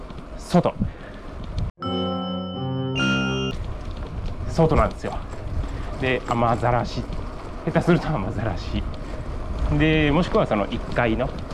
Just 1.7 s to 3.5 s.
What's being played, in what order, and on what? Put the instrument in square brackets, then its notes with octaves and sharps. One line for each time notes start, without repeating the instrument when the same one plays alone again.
[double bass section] F#2 C4 [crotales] E6
[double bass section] C3
[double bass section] C2 [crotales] F6 D#7 F7